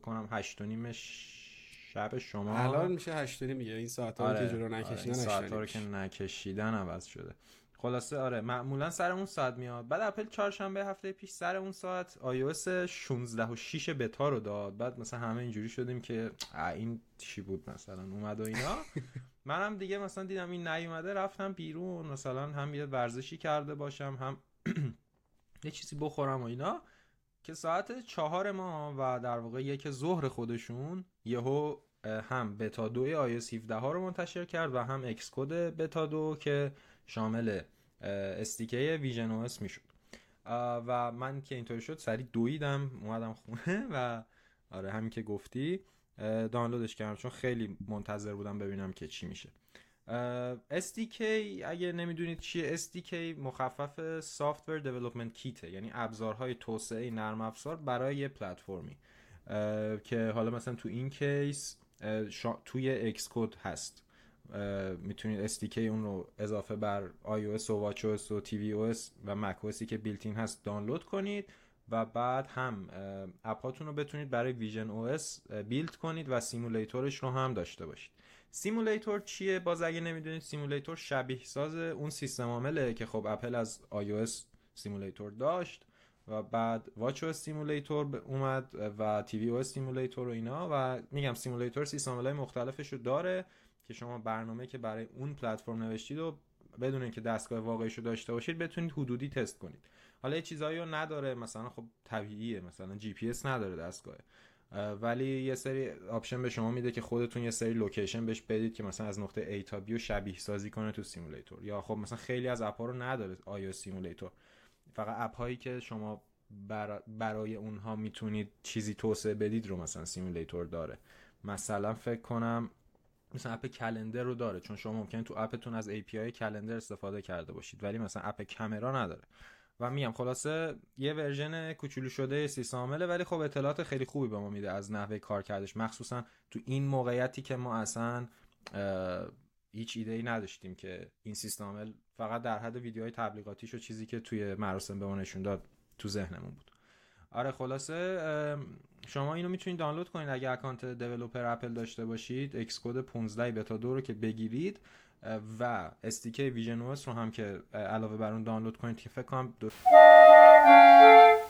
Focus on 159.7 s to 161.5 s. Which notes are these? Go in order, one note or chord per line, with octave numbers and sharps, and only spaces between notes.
F#5
D4 D#5 F5
D4
C#4 F5 G5
A4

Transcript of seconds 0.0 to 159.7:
کنم هشت و نیم شب شما الان میشه هشت و نیم این ساعت ها آره. که جلو نکشیدن آره. ساعت ها رو که نکشیدن عوض شده خلاصه آره معمولا سر اون ساعت میاد. بعد اپل چهارشنبه هفته پیش سر اون ساعت iOS 16 و 6 بتا رو داد. بعد مثلا همه اینجوری شدیم که این چی بود مثلا؟ اومد و اینا. منم دیگه مثلا دیدم این نیومده رفتم بیرون. مثلا هم یه ورزشی کرده باشم هم یه چیزی بخورم و اینا. که ساعت چهار ما و در واقع یک ظهر خودشون یهو هم بتا دو iOS 17 ها رو منتشر کرد و هم اکس کد بتا دو که شامل استیکه ویژن او می‌شد. و من که اینطوری شد سریع دویدم اومدم خونه و آره همین که گفتی دانلودش کردم چون خیلی منتظر بودم ببینم که چی میشه. SDK اگه نمی‌دونید چیه SDK مخفف Software Development Kit یعنی ابزارهای توسعه نرم افزار برای یه پلتفرمی. که حالا مثلا تو این کیس توی Xcode هست. می‌تونید SDK اون رو اضافه بر iOS و watchOS و tvOS و macOSی که بیلتین هست دانلود کنید و بعد هم اپاتون رو بتونید برای ویژن OS بیلد کنید و سیمولیتورش رو هم داشته باشید. simulator چیه؟ باز اگه نمی‌دونید simulator شبیه ساز اون سیستم عامله که خب اپل از iOS simulator داشت و بعد watch simulator اومد و tvOS simulator و اینا و میگم simulator سیستم های مختلفش رو داره. که شما برنامه که برای اون پلتفرم نوشتید و بدون اینکه دستگاه واقعیش رو داشته باشید بتونید حدودی تست کنید. حالا چیزایی رو نداره مثلا خب طبیعیه مثلا جی پی اس نداره دستگاه. ولی یه سری option به شما میده که خودتون یه سری location بهش بدید که مثلا از نقطه A تا B رو شبیه سازی کنه تو simulator. یا خب مثلا خیلی از اپ ها رو نداره آیا simulator. فقط اپ هایی که شما برای اونها می‌تونید چیزی توسعه بدید رو مثلا simulator داره. مثلا فکر کنم مثلا اپ calendar رو داره چون شما ممکنه تو اپتون از API calendar استفاده کرده باشید ولی مثلا اپ کامرا نداره. و میگم خلاصه یه version کوچولو شده سیستم عامله ولی خب اطلاعات خیلی خوبی به ما میده از نحوه کار کردش. مخصوصا تو این موقعیتی که ما اصلا هیچ ایده ای نداشتیم که این سیستم فقط در حد ویدیوهای تبلیغاتیش و چیزی که توی مراسم به ما نشون داد تو ذهنمون بود. آره خلاصه شما اینو می‌تونید دانلود کنید اگه account developer اپل داشته باشید. Xcode 15 بتا 2 رو که بگیرید و SDK ویژن رو هم که علاوه بر اون دانلود کنید که فکر کنم دو